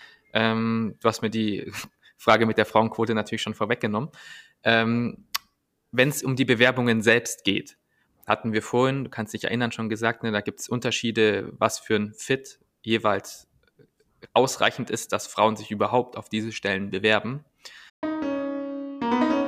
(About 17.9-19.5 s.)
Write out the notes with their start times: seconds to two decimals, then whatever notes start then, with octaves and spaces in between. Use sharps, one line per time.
18.03 D#4
18.22 C#4
19.02 A#3
19.11 B3
19.21 D#4
19.30 C#4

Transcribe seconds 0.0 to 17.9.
Ähm, du hast mir die Frage mit der Frauenquote natürlich schon vorweggenommen. Ähm, Wenn es um die Bewerbungen selbst geht, hatten wir vorhin, du kannst dich erinnern, schon gesagt, ne, da gibt es Unterschiede, was für ein Fit jeweils ausreichend ist, dass Frauen sich überhaupt auf diese Stellen bewerben.